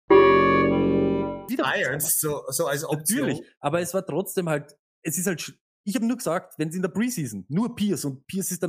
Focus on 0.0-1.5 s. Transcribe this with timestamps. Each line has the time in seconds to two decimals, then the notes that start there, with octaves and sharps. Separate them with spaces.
0.10 F#1 F4 G4 C#5 D5
0.70 G3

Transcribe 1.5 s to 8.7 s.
wieder so, so als Option. Natürlich. Aber es war trotzdem halt, es ist halt, ich habe nur gesagt, wenn es in der Preseason nur Pierce und Pierce ist der